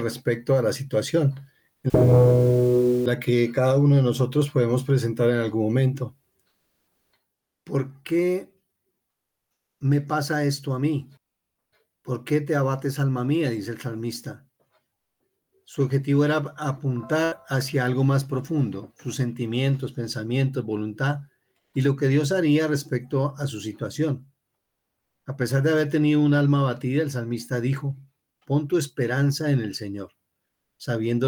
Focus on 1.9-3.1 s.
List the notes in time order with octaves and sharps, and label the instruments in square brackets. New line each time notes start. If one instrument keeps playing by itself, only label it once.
[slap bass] B2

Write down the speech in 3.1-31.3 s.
la que cada uno de nosotros podemos presentar en algún momento. ¿Por qué me pasa esto a mí? ¿Por qué te abates, alma mía? dice el salmista. Su objetivo era apuntar hacia algo más profundo, sus sentimientos, pensamientos, voluntad y lo que Dios haría respecto a su situación. A pesar de haber tenido un alma abatida, el salmista dijo, pon tu esperanza en el Señor, sabiendo